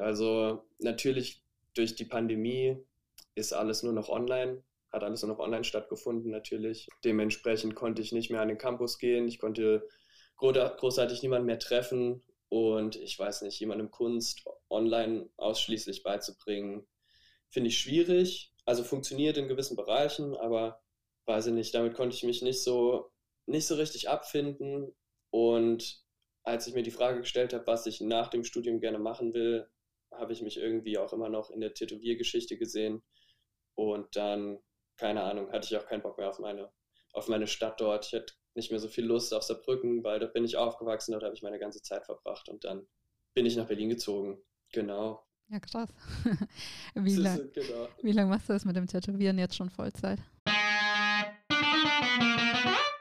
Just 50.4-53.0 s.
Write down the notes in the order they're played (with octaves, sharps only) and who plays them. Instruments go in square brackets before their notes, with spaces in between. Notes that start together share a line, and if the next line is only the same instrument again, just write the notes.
[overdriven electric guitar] G#3
D4
D4
D#4
D4
B3
A#3
A#3
B3
F#4
D5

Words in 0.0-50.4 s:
Also natürlich durch die Pandemie ist alles nur noch online, hat alles nur noch online stattgefunden natürlich. Dementsprechend konnte ich nicht mehr an den Campus gehen, ich konnte großartig niemanden mehr treffen und ich weiß nicht, jemandem Kunst online ausschließlich beizubringen, finde ich schwierig. Also funktioniert in gewissen Bereichen, aber weiß ich nicht, damit konnte ich mich nicht so nicht so richtig abfinden. Und als ich mir die Frage gestellt habe, was ich nach dem Studium gerne machen will, habe ich mich irgendwie auch immer noch in der Tätowiergeschichte gesehen. Und dann, keine Ahnung, hatte ich auch keinen Bock mehr auf meine, auf meine Stadt dort. Ich hatte nicht mehr so viel Lust auf Saarbrücken, weil dort bin ich aufgewachsen, dort habe ich meine ganze Zeit verbracht. Und dann bin ich nach Berlin gezogen. Genau. Ja, krass. wie lange genau. lang machst du das mit dem Tätowieren jetzt schon Vollzeit?